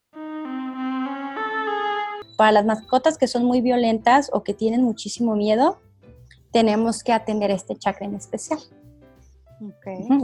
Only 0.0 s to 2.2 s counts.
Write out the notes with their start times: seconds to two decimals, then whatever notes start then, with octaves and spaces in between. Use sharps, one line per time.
0.15 D#4
0.45 C4
0.76 C4
1.06 C#4
1.36 A4
1.67 G#4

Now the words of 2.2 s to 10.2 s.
Para las mascotas que son muy violentas o que tienen muchísimo miedo, tenemos que atender este chakra en especial. Okay.